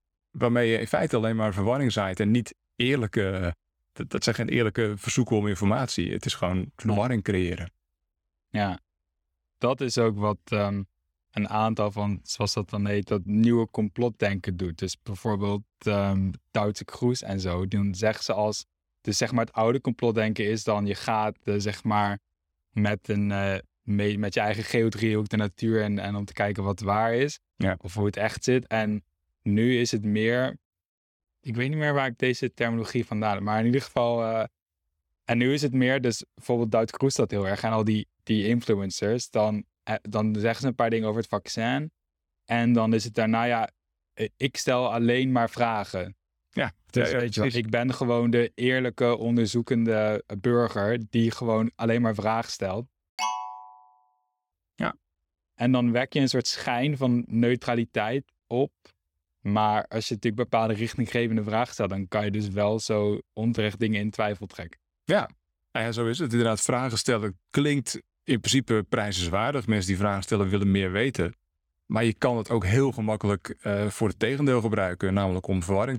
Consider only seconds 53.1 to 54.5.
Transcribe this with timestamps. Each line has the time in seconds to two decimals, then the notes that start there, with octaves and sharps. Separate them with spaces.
53.19 F#5 A5 B5 C#6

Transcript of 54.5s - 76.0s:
Ja. En dan wek je een soort schijn van neutraliteit op. Maar als je natuurlijk bepaalde richtinggevende vragen stelt, dan kan je dus wel zo onterecht dingen in twijfel trekken. Ja, nou ja, zo is het. Inderdaad, vragen stellen klinkt in principe prijzenswaardig. Mensen die vragen stellen willen meer weten. Maar je kan het ook heel gemakkelijk uh, voor het tegendeel gebruiken, namelijk om verwarring